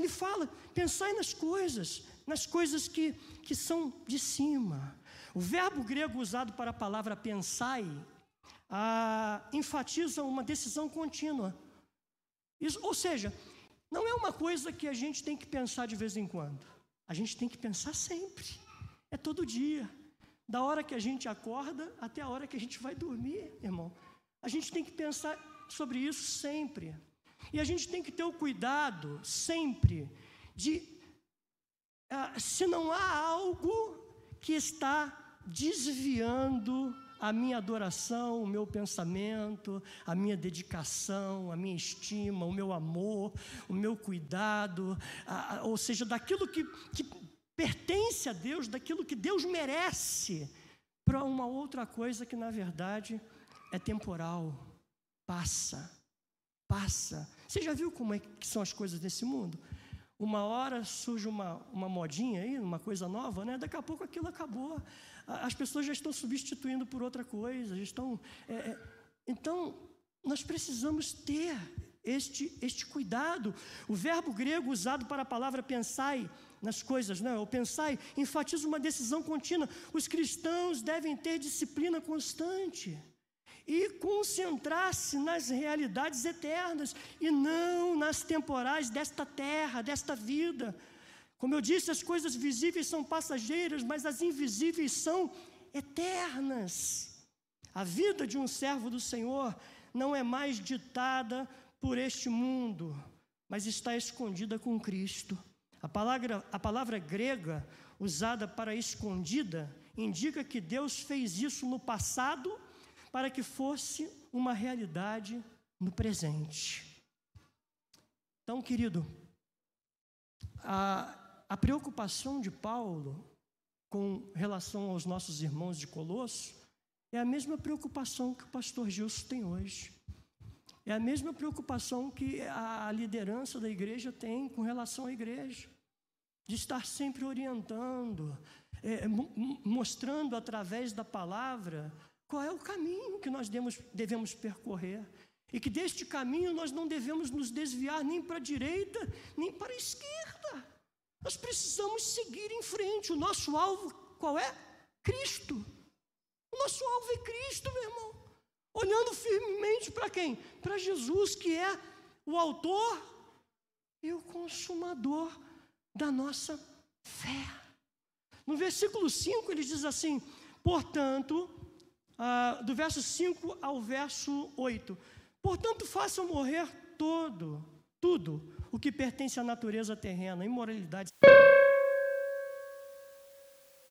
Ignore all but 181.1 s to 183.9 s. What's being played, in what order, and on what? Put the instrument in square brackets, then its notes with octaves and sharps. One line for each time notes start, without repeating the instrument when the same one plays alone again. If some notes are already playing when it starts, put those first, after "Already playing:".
[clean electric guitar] C5 C#5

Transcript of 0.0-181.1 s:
ele fala: pensai nas coisas, nas coisas que, que são de cima. O verbo grego usado para a palavra pensai ah, enfatiza uma decisão contínua. Isso, ou seja, não é uma coisa que a gente tem que pensar de vez em quando. A gente tem que pensar sempre. É todo dia. Da hora que a gente acorda até a hora que a gente vai dormir, irmão. A gente tem que pensar sobre isso sempre. E a gente tem que ter o cuidado sempre de, ah, se não há algo que está desviando a minha adoração, o meu pensamento, a minha dedicação, a minha estima, o meu amor, o meu cuidado, ou seja, daquilo que, que pertence a Deus, daquilo que Deus merece, para uma outra coisa que na verdade é temporal, passa passa. Você já viu como é que são as coisas desse mundo? Uma hora surge uma, uma modinha aí, uma coisa nova, né? Daqui a pouco aquilo acabou. As pessoas já estão substituindo por outra coisa, já estão. É, é, então, nós precisamos ter este, este cuidado. O verbo grego usado para a palavra pensai nas coisas, né? o pensai, enfatiza uma decisão contínua. Os cristãos devem ter disciplina constante e concentrar-se nas realidades eternas e não nas temporais desta terra, desta vida. Como eu disse, as coisas visíveis são passageiras, mas as invisíveis são eternas. A vida de um servo do Senhor não é mais ditada por este mundo, mas está escondida com Cristo. A palavra, a palavra grega usada para escondida indica que Deus fez isso no passado para que fosse uma realidade no presente. Então, querido, a, a preocupação de Paulo com relação aos nossos irmãos de Colosso é a mesma preocupação que o pastor Gilson tem hoje. É a mesma preocupação que a liderança da igreja tem com relação à igreja, de estar sempre orientando, é, mostrando através da palavra qual é o caminho que nós devemos, percorrer. E que deste caminho nós não devemos nos desviar nem para a direita, nem para a esquerda. Nós precisamos seguir em frente. O nosso alvo qual é? Cristo. O nosso alvo é Cristo, meu irmão. Olhando firmemente para quem? Para Jesus, que é o autor e o consumador da nossa fé. No versículo 5 ele diz assim: Portanto, ah, do verso 5 ao verso 8. Portanto, façam morrer todo, tudo o que pertence à natureza terrena, imoralidade